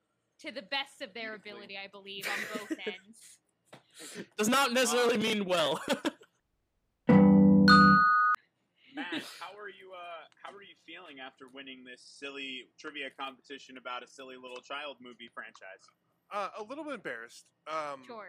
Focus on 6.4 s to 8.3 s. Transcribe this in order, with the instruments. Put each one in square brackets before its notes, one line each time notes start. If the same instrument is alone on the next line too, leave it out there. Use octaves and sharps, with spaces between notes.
[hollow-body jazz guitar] E2 G2 B3
[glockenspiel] D#6 F#6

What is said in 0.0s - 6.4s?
to the best of their ability, I believe, on both ends. Does not necessarily mean well.